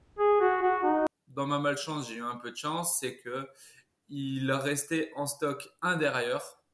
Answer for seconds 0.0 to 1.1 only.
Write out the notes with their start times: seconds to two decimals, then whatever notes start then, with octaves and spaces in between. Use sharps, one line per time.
0.19 G#4
0.41 F#4
0.62 F#4
0.84 D#4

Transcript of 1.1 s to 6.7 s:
dans ma malchance, j'ai eu un peu de chance, c'est que il restait en stock un derrière